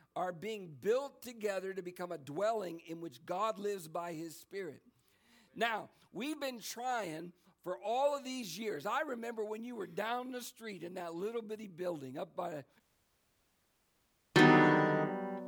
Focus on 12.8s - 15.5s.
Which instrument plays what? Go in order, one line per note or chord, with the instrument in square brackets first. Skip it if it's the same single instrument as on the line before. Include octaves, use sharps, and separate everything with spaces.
[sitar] D3 D#3 [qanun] F#3 B3 [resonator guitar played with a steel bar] G3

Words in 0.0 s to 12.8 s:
are being built together to become a dwelling in which God lives by his Spirit. Now, we've been trying for all of these years. I remember when you were down the street in that little bitty building up by